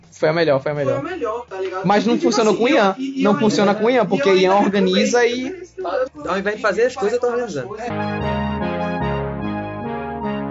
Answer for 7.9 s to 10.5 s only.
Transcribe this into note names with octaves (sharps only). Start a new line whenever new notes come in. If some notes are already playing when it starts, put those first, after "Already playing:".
Already playing: G#2 D#3 G#3
G#5
D#2 C#3 G#3 A#5
F2 F3 G#3 G#5
G#5
C#2 C#3 F3 G#3 A#5
G#1 G#2 G#3 G#5
D#2 C#3 A#3
C#2 C#3 G#3 A#5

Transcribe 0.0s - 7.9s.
foi a melhor, foi a melhor. melhor, tá ligado? Mas não funcionou com o Ian. Não funciona com o Ian, porque Ian organiza e. Ao invés de fazer as coisas, eu tô organizando.